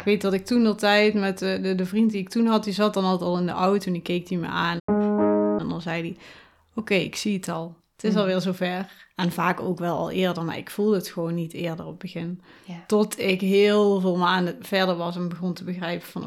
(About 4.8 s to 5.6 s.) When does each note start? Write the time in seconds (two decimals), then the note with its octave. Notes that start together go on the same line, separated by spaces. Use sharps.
4.88 G#3
5.18 D#4 G#4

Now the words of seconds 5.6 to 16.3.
en dan zei hij, oké, ik zie het al. Het is Mhm. alweer zover. En vaak ook wel al eerder, maar ik voelde het gewoon niet eerder op het begin. Ja. Tot ik heel veel maanden verder was en begon te begrijpen van...